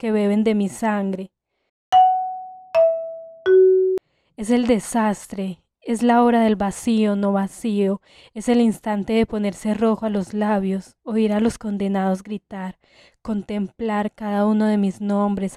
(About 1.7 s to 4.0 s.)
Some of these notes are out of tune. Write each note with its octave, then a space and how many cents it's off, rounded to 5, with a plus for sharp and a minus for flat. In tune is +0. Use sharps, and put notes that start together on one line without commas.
F#5 +10
E5 -10
F#4 +25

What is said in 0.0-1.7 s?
que beben de mi sangre.